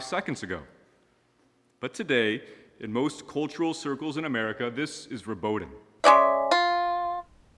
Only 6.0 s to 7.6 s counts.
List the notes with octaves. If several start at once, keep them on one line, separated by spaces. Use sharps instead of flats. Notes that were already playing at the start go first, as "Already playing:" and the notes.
G#3 C#4 D5 E5
F4